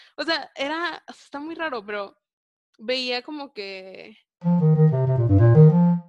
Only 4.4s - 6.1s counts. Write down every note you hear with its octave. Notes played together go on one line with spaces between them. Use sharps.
F3
D#3
D#3
C3
C3
A#2
G2
A#2
D#3
F3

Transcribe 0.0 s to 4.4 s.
O sea, era, está muy raro, pero veía como que